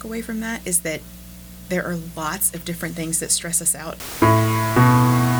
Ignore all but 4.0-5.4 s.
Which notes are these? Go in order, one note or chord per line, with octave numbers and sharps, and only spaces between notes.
A2
B2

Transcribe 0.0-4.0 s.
away from that is that there are lots of different things that stress us out